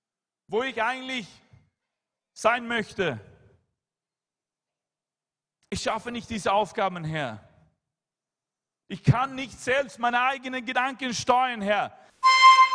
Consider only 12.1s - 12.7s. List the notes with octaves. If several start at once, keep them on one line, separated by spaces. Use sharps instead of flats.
C6